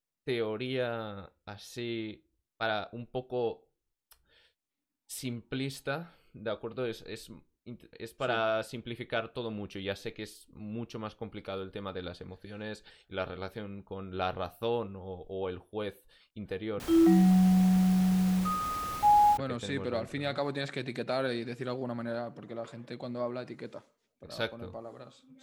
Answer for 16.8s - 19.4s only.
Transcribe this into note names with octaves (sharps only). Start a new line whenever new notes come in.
E4
F#3
D#6
G#5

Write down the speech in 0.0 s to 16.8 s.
teoría así para un poco simplista, ¿de acuerdo? Es, es es para simplificar todo mucho. Ya sé que es mucho más complicado el tema de las emociones y la relación con la razón o, el juez interior.